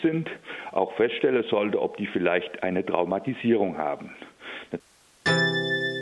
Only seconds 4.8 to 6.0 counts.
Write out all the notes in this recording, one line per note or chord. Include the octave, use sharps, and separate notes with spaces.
C3 E3 G4 A6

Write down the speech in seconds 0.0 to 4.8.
sind, auch feststellen sollte, ob die vielleicht eine Traumatisierung haben. Eine